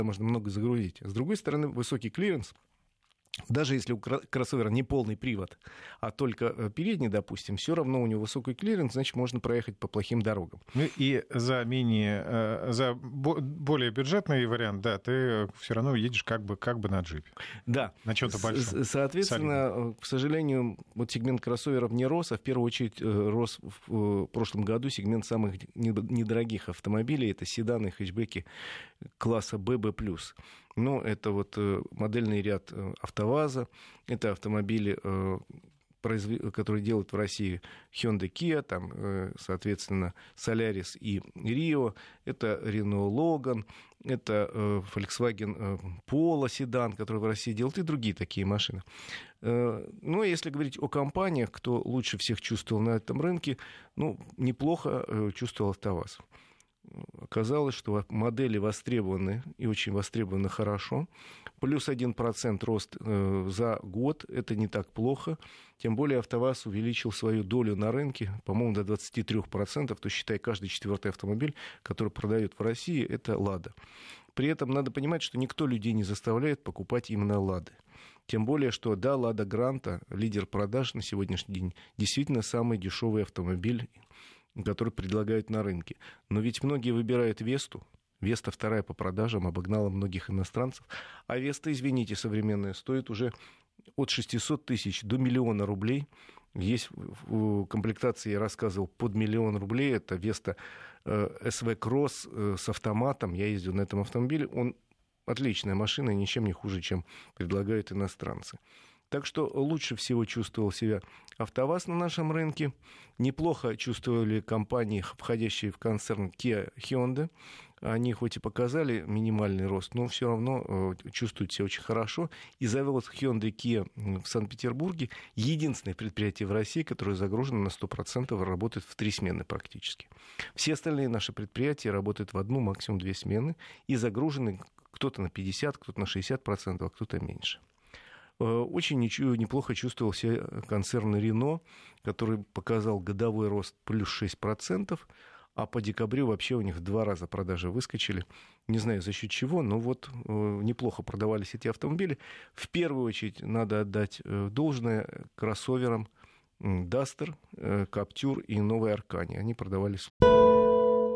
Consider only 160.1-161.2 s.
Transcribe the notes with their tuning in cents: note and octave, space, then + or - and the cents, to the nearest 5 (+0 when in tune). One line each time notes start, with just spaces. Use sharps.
A3 +15 B4 +0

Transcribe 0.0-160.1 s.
можно много загрузить, а с другой стороны, высокий клиренс, даже если у кроссовера не полный привод, а только э, передний, допустим, все равно у него высокий клиренс, значит, можно проехать по плохим дорогам. Ну и за менее, э, за более бюджетный вариант, да, ты все равно едешь как бы, как бы на джипе. Да. На чем-то большом. Соответственно, Солидно. к сожалению, вот сегмент кроссоверов не рос, а в первую очередь э, рос в прошлом году сегмент самых недорогих автомобилей. Это седаны, хэтчбеки класса B, B+. Ну, это вот э, модельный ряд э, АвтоВАЗа, это автомобили э, которые делают в России Hyundai Kia, там, соответственно, Solaris и Rio, это Renault Logan, это Volkswagen Polo седан, который в России делают, и другие такие машины. Ну, если говорить о компаниях, кто лучше всех чувствовал на этом рынке, ну, неплохо чувствовал АвтоВАЗ оказалось, что модели востребованы и очень востребованы хорошо. Плюс 1% рост э, за год, это не так плохо. Тем более АвтоВАЗ увеличил свою долю на рынке, по-моему, до 23%, то считай, каждый четвертый автомобиль, который продают в России, это «Лада». При этом надо понимать, что никто людей не заставляет покупать именно «Лады». Тем более, что да, «Лада Гранта», лидер продаж на сегодняшний день, действительно самый дешевый автомобиль который предлагают на рынке. Но ведь многие выбирают Весту. Веста вторая по продажам, обогнала многих иностранцев. А Веста, извините, современная, стоит уже от 600 тысяч до миллиона рублей. Есть в комплектации, я рассказывал, под миллион рублей. Это Веста СВ э, Кросс э, с автоматом. Я ездил на этом автомобиле. Он отличная машина ничем не хуже, чем предлагают иностранцы. Так что лучше всего чувствовал себя АвтоВАЗ на нашем рынке. Неплохо чувствовали компании, входящие в концерн Kia Hyundai. Они хоть и показали минимальный рост, но все равно э, чувствуют себя очень хорошо. И завод Hyundai Kia в Санкт-Петербурге единственное предприятие в России, которое загружено на 100% работает в три смены практически. Все остальные наши предприятия работают в одну, максимум две смены и загружены кто-то на 50, кто-то на 60%, а кто-то меньше. Э, очень неплохо чувствовал себя концерн Рено, который показал годовой рост плюс 6%, а по декабрю вообще у них в два раза продажи выскочили. Не знаю за счет чего, но вот э, неплохо продавались эти автомобили. В первую очередь надо отдать э, должное кроссоверам Дастер, Каптюр и Новой Аркане. Они продавались